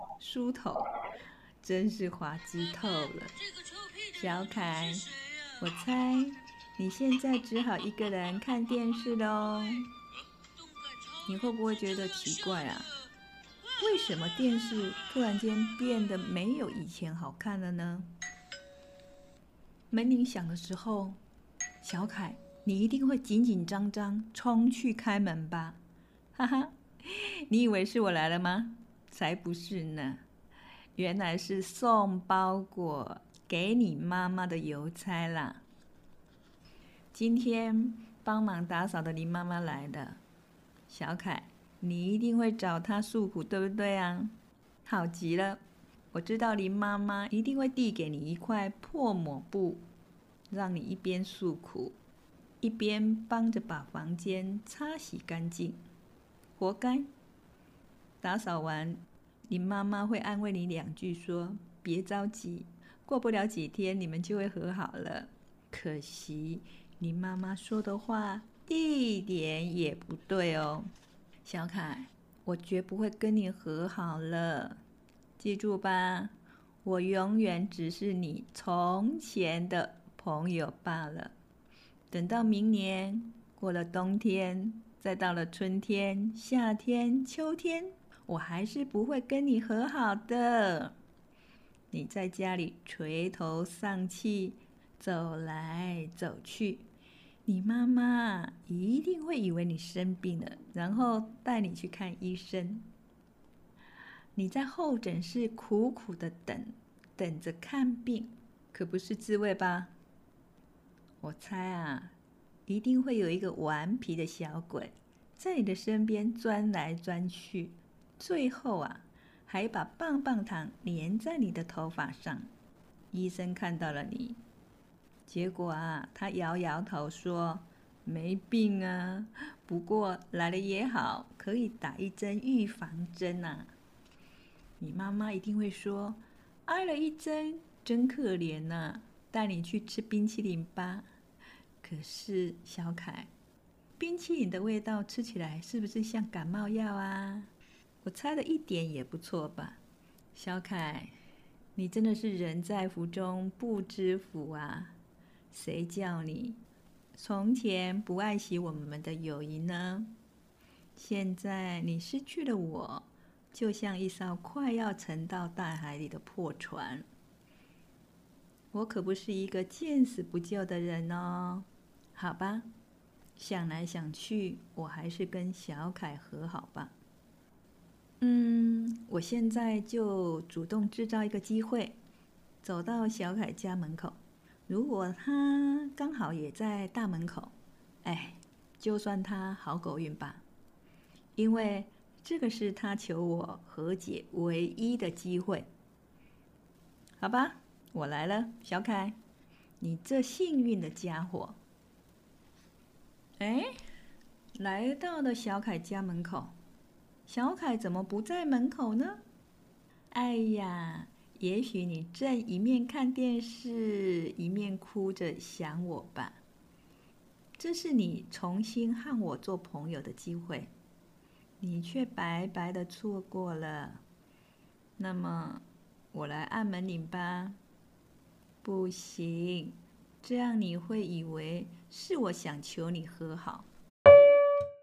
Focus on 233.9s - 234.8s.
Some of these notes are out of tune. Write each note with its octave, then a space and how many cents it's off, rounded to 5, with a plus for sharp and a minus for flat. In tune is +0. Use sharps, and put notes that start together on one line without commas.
D5 -45